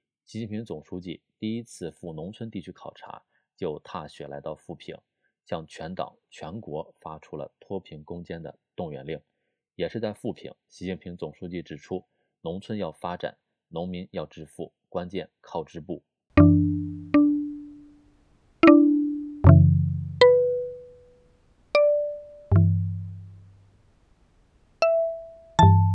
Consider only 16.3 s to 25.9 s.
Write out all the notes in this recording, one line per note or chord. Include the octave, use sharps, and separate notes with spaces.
F#2 E3 D4
D4
E4
D4
F#2 C#3 E3
B4
D5
G2 E3
E5
G2 E3 A5